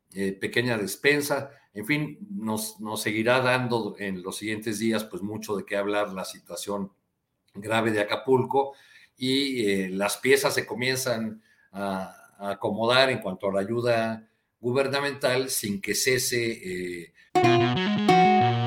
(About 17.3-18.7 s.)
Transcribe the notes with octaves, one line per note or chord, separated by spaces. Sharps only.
F#4
B2 F4
B2
F#3
G#3
G#3
F3 F#4
G#3
A#2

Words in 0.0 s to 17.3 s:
pequeña despensa. En fin, nos, nos seguirá dando en los siguientes días pues mucho de qué hablar la situación grave de Acapulco y eh, las piezas se comienzan a, acomodar en cuanto a la ayuda gubernamental sin que cese eh,